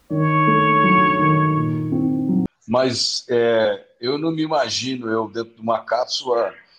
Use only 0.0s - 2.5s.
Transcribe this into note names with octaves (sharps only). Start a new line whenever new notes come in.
D#3 C#5
A3
F#3
D#3
A#2
C4
F#3